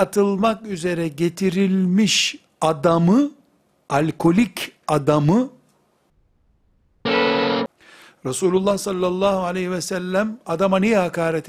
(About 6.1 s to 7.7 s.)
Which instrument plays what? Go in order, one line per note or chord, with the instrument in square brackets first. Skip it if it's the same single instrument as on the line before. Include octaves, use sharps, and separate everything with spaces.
[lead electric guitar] A#3 C#4 [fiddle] A4 B4